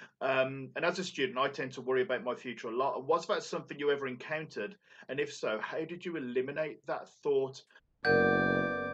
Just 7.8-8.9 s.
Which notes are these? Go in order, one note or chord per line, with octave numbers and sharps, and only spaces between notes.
F#1 B3 A#4 D5 F#5 G6